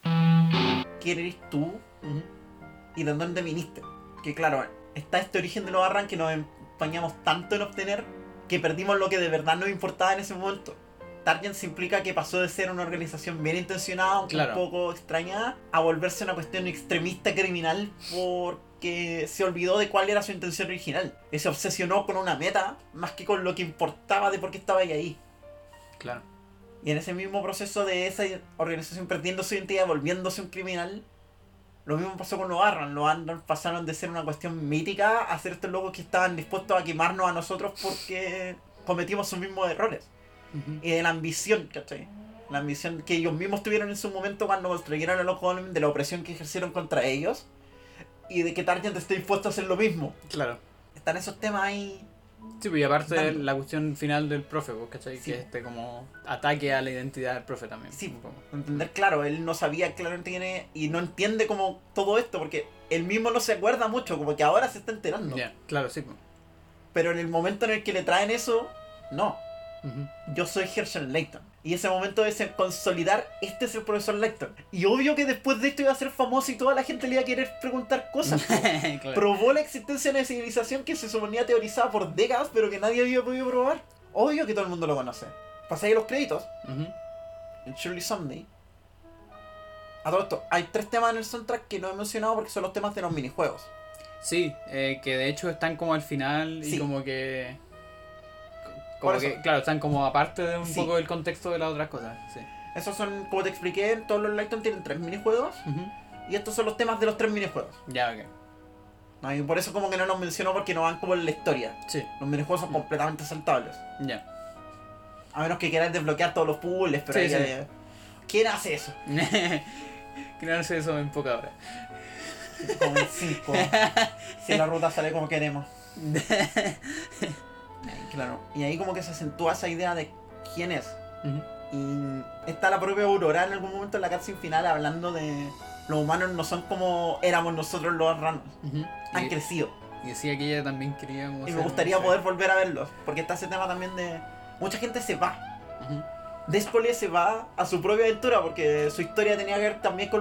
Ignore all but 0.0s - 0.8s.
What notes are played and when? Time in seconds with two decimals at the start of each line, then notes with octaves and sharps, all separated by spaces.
0.05 E3
0.53 G2 F#3 C4 F#4 G4 A5